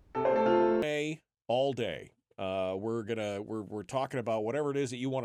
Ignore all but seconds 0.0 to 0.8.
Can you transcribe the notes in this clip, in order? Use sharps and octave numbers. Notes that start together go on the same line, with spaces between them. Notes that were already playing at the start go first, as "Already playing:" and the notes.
C3 A4
C5
A3
A4
C3 F4
A3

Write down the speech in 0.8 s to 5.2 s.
A all day. Uh, we're gonna we're we're talking about whatever it is that you want